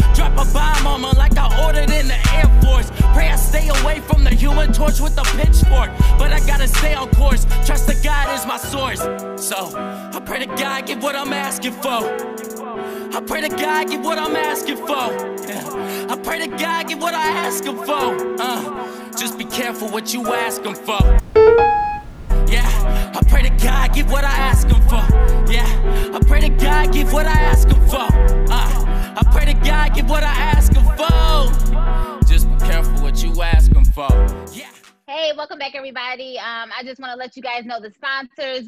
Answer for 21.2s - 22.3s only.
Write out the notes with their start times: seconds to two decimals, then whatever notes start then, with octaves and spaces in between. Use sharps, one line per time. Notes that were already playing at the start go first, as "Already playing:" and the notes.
21.36 A4
21.47 A#4
21.58 G#5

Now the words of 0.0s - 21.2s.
Drop a bomb on me like I ordered in the Air Force. Pray I stay away from the human torch with the pitchfork. But I gotta stay on course. Trust that God is my source. So I pray to God get what I'm asking for. I pray to God get what I'm asking for. Yeah. I pray to God get what I ask him for. Uh, just be careful what you ask him for.